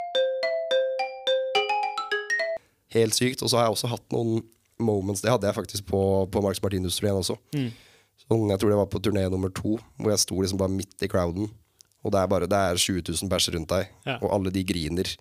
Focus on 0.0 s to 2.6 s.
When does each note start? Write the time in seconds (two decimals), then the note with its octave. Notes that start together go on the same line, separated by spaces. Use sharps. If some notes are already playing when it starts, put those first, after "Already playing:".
Already playing: F5
0.15 C5
0.43 E5
0.71 C5
0.99 G5
1.27 C5
1.55 G#4 G5
1.69 G#5
1.83 G5
1.98 E6
2.12 G#4 G#6
2.30 A#6
2.39 E5